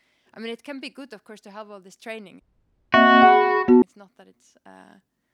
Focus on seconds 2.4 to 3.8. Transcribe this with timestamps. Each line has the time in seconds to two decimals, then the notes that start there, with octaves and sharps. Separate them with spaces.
2.94 A#3 C4 F#4 D#5 E5
3.22 G#4 F#5 B5
3.68 B3 F#4 A5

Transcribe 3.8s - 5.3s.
It's not that it's uh,